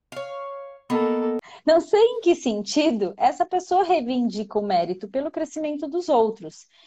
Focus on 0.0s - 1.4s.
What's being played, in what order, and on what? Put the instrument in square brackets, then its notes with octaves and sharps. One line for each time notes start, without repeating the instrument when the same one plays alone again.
[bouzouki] C#5 F5
[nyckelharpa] A#3 A4 [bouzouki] B3 D#4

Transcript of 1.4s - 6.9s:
não sei em que sentido essa pessoa reivindica o mérito pelo crescimento dos outros.